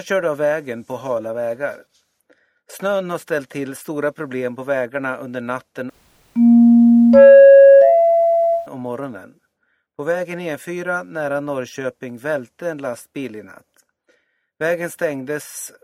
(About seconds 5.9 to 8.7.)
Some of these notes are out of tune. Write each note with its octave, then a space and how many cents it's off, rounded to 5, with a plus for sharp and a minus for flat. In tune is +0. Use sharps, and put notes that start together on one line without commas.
A#3 +15
C#5 -10
E5 +35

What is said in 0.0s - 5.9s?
körde av vägen på hala vägar. Snön har ställt till stora problem på vägarna under natten